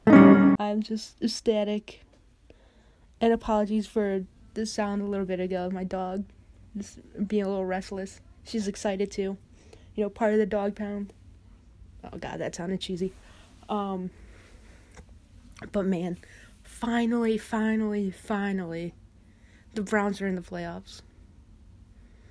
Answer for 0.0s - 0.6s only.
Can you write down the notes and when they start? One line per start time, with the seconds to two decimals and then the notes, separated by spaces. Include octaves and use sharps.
0.07 A3
0.10 D#4
0.13 C#4
0.16 G3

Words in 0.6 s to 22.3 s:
I'm just ecstatic. And apologies for the sound a little bit ago. My dog just being a little restless. She's excited too. You know, part of the dog pound. Oh god, that sounded cheesy. Um but man, finally, finally, finally the Browns are in the playoffs.